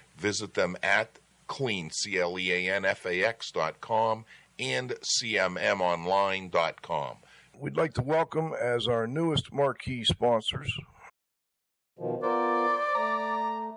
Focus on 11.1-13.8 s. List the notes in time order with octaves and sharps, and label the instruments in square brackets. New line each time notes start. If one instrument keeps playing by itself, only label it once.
[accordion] B2 D#3 F3
[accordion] B3 F4 A#4 [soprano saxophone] C5 [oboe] D5
[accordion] A3 [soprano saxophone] A#5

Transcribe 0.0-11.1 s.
Visit them at clean, C-L-E-A-N-F-A-X dot com and cmmonline.com. We'd like to welcome as our newest marquee sponsors